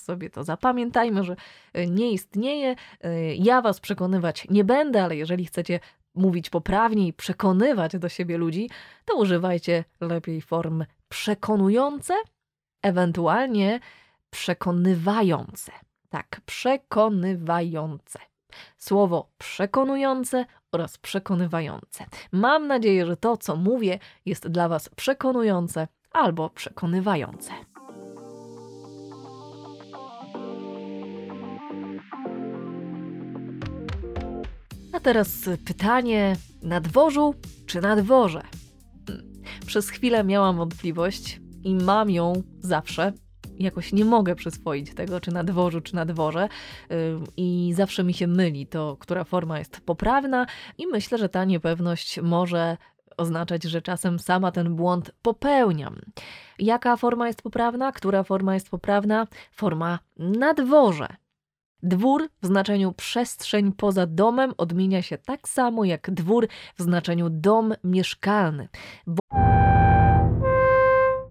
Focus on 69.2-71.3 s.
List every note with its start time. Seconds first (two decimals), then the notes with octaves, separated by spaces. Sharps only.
69.33 G#1 E2 A#2 G5
70.43 C5